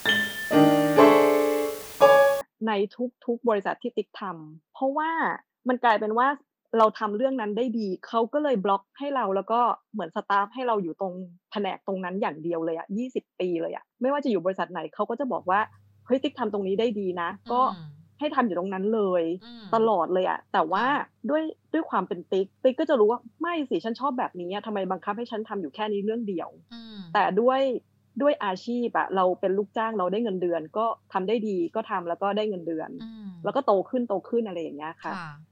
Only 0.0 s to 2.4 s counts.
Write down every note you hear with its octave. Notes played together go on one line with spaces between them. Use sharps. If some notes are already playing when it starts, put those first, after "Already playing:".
A6 G7
D#3 D4 D#5
D4 G#4 A4 C5 E5 C#6
C#5 G#5 D6